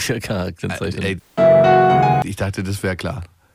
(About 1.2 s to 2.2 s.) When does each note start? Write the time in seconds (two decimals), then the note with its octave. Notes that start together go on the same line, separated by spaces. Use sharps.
1.38 F#2 C#3 E3 A#3 E4 E5
1.64 F#4 F#5
1.90 D#2 C#3 G#3 F#5
2.02 G#5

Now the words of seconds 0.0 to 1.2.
Clara kennzeichnen.